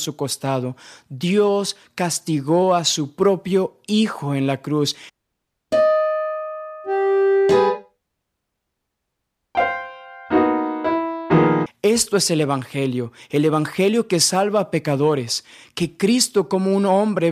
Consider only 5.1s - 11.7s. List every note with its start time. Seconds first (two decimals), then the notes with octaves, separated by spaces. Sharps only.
5.72 D5 D#5
6.87 G4
7.49 G3 G#4 B4
9.55 C5 F5 G5
10.30 A#3 B3 D#4 F#4
10.84 E4
11.30 A#2 D#3 F3 G#3 A#3 B3